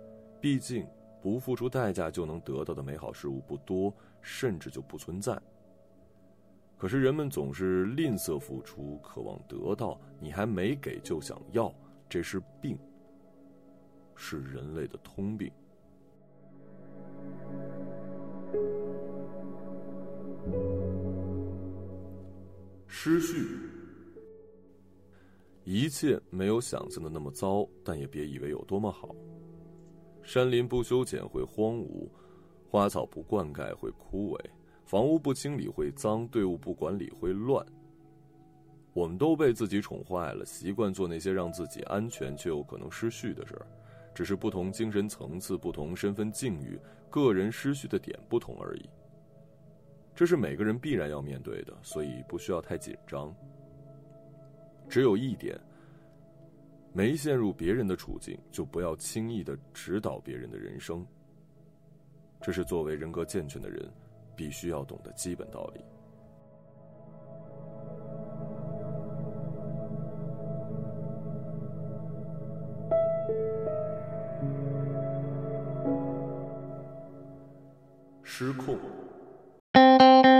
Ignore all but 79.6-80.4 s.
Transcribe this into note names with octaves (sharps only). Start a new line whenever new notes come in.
C4
C4
C4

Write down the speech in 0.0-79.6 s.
毕竟不付出代价就能得到的美好事物不多，甚至就不存在。可是人们总是吝啬付出，渴望得到，你还没给就想要，这是病，是人类的通病。失序，一切没有想象的那么糟，但也别以为有多么好。山林不修剪会荒芜，花草不灌溉会枯萎，房屋不清理会脏，队伍不管理会乱。我们都被自己宠坏了，习惯做那些让自己安全却有可能失序的事儿，只是不同精神层次、不同身份境遇，个人失序的点不同而已。这是每个人必然要面对的，所以不需要太紧张。只有一点，没陷入别人的处境，就不要轻易的指导别人的人生。这是作为人格健全的人，必须要懂的基本道理。失控。